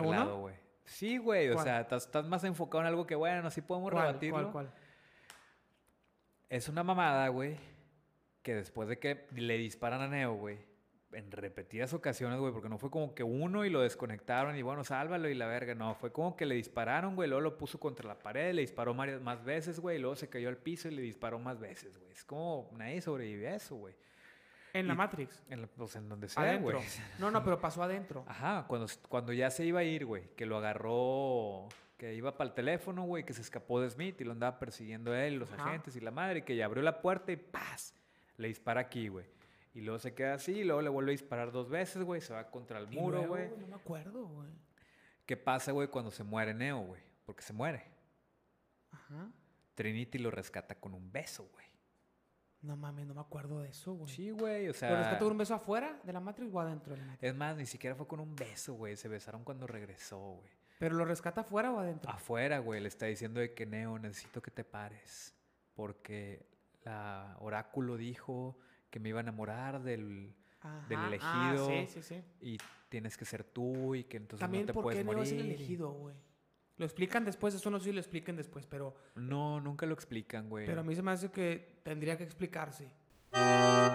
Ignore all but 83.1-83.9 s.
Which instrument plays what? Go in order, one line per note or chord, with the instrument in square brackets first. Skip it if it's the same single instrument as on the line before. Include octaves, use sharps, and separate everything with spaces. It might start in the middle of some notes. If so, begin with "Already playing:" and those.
[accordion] B2 G4 D#5 G6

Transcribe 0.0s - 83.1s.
lado, güey. Sí, güey. O sea, estás, más enfocado en algo que, bueno, sí podemos ¿Cuál, rebatirlo. cuál, cuál? Es una mamada, güey, que después de que le disparan a Neo, güey, en repetidas ocasiones, güey, porque no fue como que uno y lo desconectaron y bueno, sálvalo y la verga, no, fue como que le dispararon, güey, luego lo puso contra la pared, le disparó más veces, güey, y luego se cayó al piso y le disparó más veces, güey. Es como, nadie sobrevive a eso, güey. En la Y- Matrix. En la- pues en donde sea, güey. No, no, pero pasó adentro. Ajá, cuando, cuando ya se iba a ir, güey, que lo agarró, que iba para el teléfono, güey, que se escapó de Smith y lo andaba persiguiendo él, los Ajá. agentes y la madre, que ya abrió la puerta y ¡paz! Le dispara aquí, güey. Y luego se queda así, y luego le vuelve a disparar dos veces, güey, se va contra el Y muro, güey. No me acuerdo, güey. ¿Qué pasa, güey, cuando se muere Neo, güey? Porque se muere. Ajá. Trinity lo rescata con un beso, güey. No mames, no me acuerdo de eso, güey. Sí, güey, o sea... ¿Lo rescató con un beso afuera de la Matrix o adentro de la Matrix? Es más, ni siquiera fue con un beso, güey. Se besaron cuando regresó, güey. ¿Pero lo rescata afuera o adentro? Afuera, güey, le está diciendo de que Neo, necesito que te pares. Porque la oráculo dijo que me iba a enamorar del, del Ajá. elegido. Ah, sí, sí, sí. y tienes que ser tú y que entonces También, no te ¿por puedes qué Neo morir. es el elegido, güey? Lo explican después, eso no sé si lo expliquen después, pero, No, nunca lo explican, güey. pero a mí se me hace que tendría que explicarse.